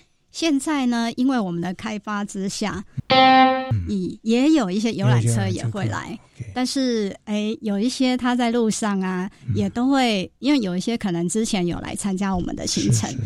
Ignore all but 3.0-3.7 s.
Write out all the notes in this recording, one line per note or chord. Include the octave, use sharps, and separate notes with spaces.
C4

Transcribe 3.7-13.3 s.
也也有一些游览车也会来，但是哎，有一些他在路上啊，也都会，因为有一些可能之前有来参加我们的行程，